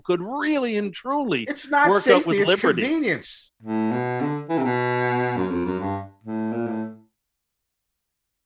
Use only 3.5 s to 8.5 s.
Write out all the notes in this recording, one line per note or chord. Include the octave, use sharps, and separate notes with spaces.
A2
B2
D3
E3
C3
B2
F#2
F2
F#2
G2
A2
A#2
A2